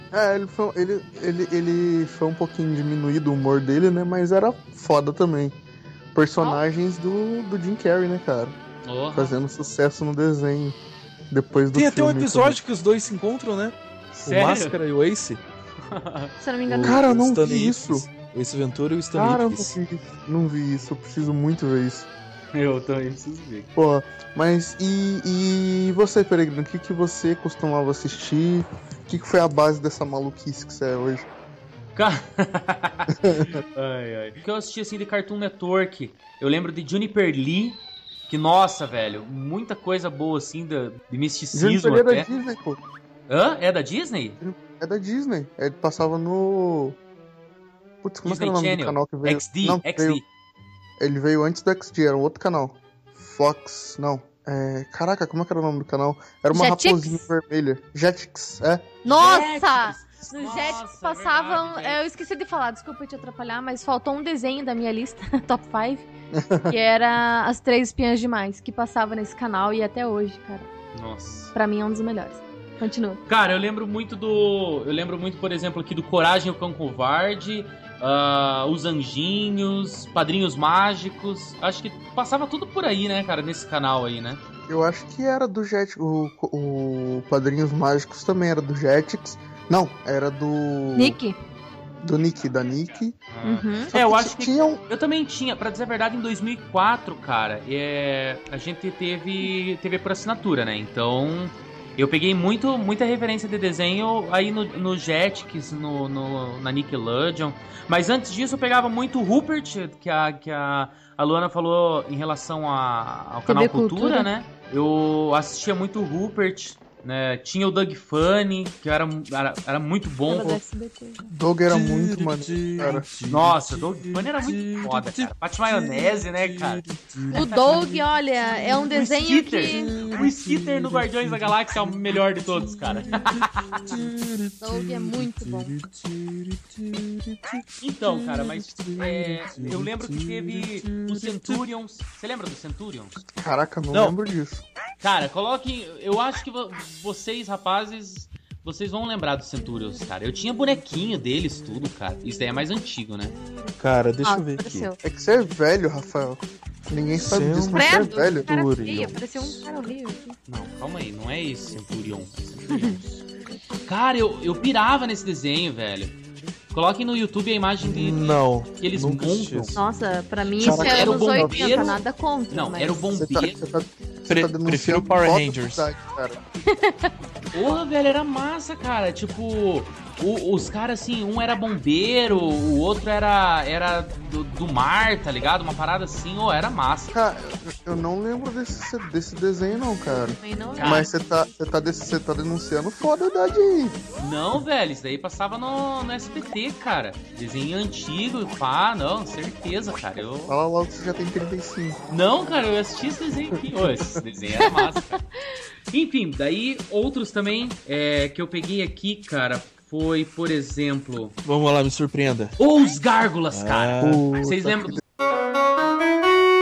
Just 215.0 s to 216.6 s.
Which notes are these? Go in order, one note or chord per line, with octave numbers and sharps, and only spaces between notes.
C#4
B3
C#4
D#4
E4
F#4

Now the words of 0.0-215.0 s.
É, ele foi, ele, ele, ele foi um pouquinho diminuído o humor dele, né? Mas era foda também. Personagens do, do Jim Carrey, né, cara? Porra. Fazendo sucesso no desenho. Depois do Tem até um filme episódio que os dois se encontram, né? Sério? O Máscara e o Ace. Se eu não me engano. Cara, eu não Stan vi isso. Ace Ventura e o Stan Cara, eu não não vi isso. Eu preciso muito ver isso. Eu também preciso ver. Pô, mas e, e você, Peregrino? O que, que você costumava assistir? O que, que foi a base dessa maluquice que você é hoje? Cara. ai, ai. O que eu assisti assim de Cartoon Network, eu lembro de Juniper Lee. Que, nossa, velho, muita coisa boa assim de, de misticismo Juniper é da até. Disney, pô. Hã? É da Disney? É da Disney. Ele passava no. Putz, como é que era o nome Channel. do canal que veio? XD, não, XD. veio- Ele veio antes do XD, era um outro canal. Fox, não. É, caraca, como é que era o nome do canal? Era uma Jetix? raposinha vermelha. Jetix, é. Nossa! No Nossa, Jetix é passavam. verdade, eu esqueci de falar, desculpa te atrapalhar, mas faltou um desenho da minha lista, top 5, que era As Três Espiãs Demais, que passava nesse canal e até hoje, cara. Nossa. Pra mim é um dos melhores. Continua. Cara, eu lembro muito do. Eu lembro muito, por exemplo, aqui do Coragem e o Cão Covarde, ah, Os Anjinhos, Padrinhos Mágicos. Acho que passava tudo por aí, né, cara, nesse canal aí, né? Eu acho que era do Jetix. O, o Padrinhos Mágicos também era do Jetix. Não, era do. Nick? Do Nick, da Nick. Ah. Uhum. É, eu acho que tinha um- eu também tinha, pra dizer a verdade, em 2004, cara, é, a gente teve TV por assinatura, né? Então, eu peguei muito, muita referência de desenho aí no, no Jetix, no, no- na Nickelodeon. Mas antes disso, eu pegava muito o Rupert, que a, que a, a Luana falou em relação a- ao canal Cultura, Cultura. né? Eu assistia muito o Rupert, né? Tinha o Doug Funny, que era, era, era muito bom. Era do SBT. Doug era muito maneiro. Nossa, o Doug Funny era muito foda, cara. Bate maionese, né, cara? O Doug, olha, é um desenho Skitter. que. O Skitter no Guardiões da Galáxia é o melhor de todos, cara. Doug é muito bom. Então, cara, mas é, eu lembro que teve o Centurions. Você lembra do Centurions? Caraca, não, Não. lembro disso. Cara, coloquem. Eu acho que vocês, rapazes, vocês vão lembrar do Centurions, cara. Eu tinha bonequinho deles, tudo, cara. Isso daí é mais antigo, né? Cara, deixa Ah, eu ver aqui. apareceu. É que você é velho, Rafael. Ninguém sabe Seu disso, mas você é velho. cara parecia um cara horrível. aqui. Não, calma aí, não é esse Centurion. é Centurions. Cara, eu, eu pirava nesse desenho, velho. Coloquem no YouTube a imagem de. Não. que eles montam. isso. Nossa, pra mim Caraca, isso é era o anos bombeiro? 80, nada contra. Não, mas... era o Você tá, bombeiro. você tá, você Pre- tá prefiro Power Rangers. Porra, velho, era massa, cara. Tipo, o- os caras assim, um era bombeiro, o outro era era do, do mar, tá ligado? Uma parada assim, ô, era massa. Cara, eu não lembro desse, desse desenho, não, cara. Também não. Mas você tá, você tá, desse- tá denunciando foda a idade aí. Não, velho, isso daí passava no, no SBT, cara. Desenho antigo, pá, não, certeza, cara. Eu. Fala logo que você já tem 35. Não, cara, eu assisti esse desenho aqui. Ô, esse desenho era massa, cara. Enfim, daí outros também é, que eu peguei aqui, cara, foi, por exemplo, Vamos lá, me surpreenda. Os Gárgulas, cara. Ah, Vocês lembram dos.